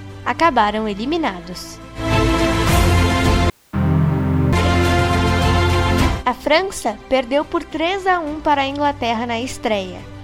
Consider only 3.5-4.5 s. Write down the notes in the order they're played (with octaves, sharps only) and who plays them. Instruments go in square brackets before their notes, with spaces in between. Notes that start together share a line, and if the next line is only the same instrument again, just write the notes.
[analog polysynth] F2 C3 D#3 G3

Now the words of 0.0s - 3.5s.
acabaram eliminados.